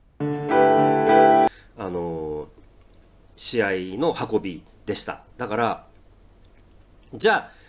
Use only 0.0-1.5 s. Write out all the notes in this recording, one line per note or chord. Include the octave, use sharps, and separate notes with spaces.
D3
A3 E4 G4 B4
D3
A3 E4 G4 B4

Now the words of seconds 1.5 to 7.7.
あの試合の運びでした。だから、じゃあ、